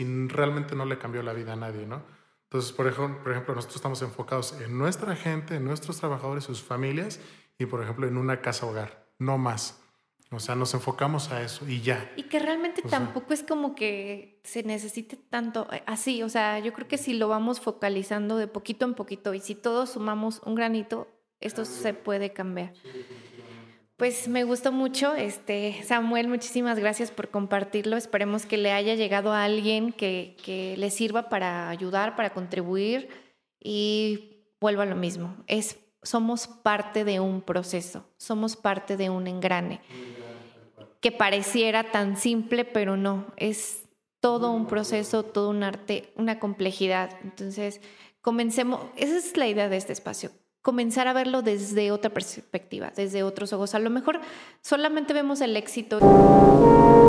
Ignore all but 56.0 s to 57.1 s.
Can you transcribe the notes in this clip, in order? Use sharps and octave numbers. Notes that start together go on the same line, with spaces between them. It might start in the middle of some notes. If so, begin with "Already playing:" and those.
Already playing: D2 C#3 E3 G3 G4
A#3 A#4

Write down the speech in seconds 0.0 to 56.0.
y realmente no le cambió la vida a nadie, ¿no? Entonces, por ejemplo, por ejemplo, nosotros estamos enfocados en nuestra gente, en nuestros trabajadores, sus familias y, por ejemplo, en una casa hogar, no más. O sea, nos enfocamos a eso y ya. Y que realmente tampoco es como que se necesite tanto eh, así. O sea, yo creo que si lo vamos focalizando de poquito en poquito y si todos sumamos un granito, esto se puede cambiar. Pues me gustó mucho, este Samuel, muchísimas gracias por compartirlo. Esperemos que le haya llegado a alguien que, le sirva para ayudar, para contribuir y vuelvo a lo mismo. Es, somos parte de un proceso, somos parte de un engrane que pareciera tan simple, pero no, es todo un proceso, todo un arte, una complejidad. Entonces, comencemos, esa es la idea de este espacio, comenzar a verlo desde otra perspectiva, desde otros ojos. A lo mejor solamente vemos el éxito